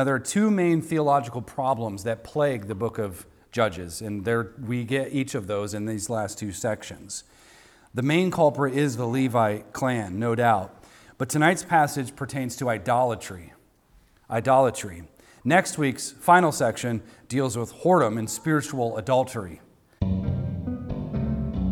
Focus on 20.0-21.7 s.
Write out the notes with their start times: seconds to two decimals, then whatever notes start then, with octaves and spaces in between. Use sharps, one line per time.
20.01 F#2
20.23 F2 C3 D#3 G3
20.67 B3
20.89 G1 G2
21.13 C#2 C3 F3 A3
21.53 B1 F#2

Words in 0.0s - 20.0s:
there are two main theological problems that plague the book of Judges, and there, we get each of those in these last two sections. The main culprit is the Levite clan, no doubt. But tonight's passage pertains to idolatry. Idolatry. Next week's final section deals with whoredom and spiritual adultery,